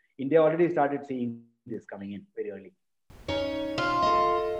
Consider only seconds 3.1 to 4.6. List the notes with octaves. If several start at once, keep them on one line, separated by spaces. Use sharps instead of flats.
C#4 D#4 C#5
F4
A4 D#5